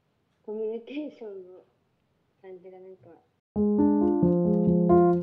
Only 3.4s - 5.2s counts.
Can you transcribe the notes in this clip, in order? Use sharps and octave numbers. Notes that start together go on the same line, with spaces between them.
G#3
D4
F4
F3
G#3
F3
F4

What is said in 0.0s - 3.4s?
コミュニケーションの感じがなんか